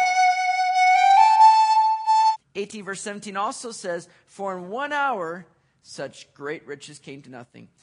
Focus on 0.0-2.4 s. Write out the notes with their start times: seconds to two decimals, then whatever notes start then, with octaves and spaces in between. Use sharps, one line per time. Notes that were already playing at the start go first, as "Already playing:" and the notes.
Already playing: F#5
0.73 F#5
0.95 G5
1.17 A5
1.39 A5
2.06 A5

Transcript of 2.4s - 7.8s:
18 verse 17 also says, For in one hour such great riches came to nothing.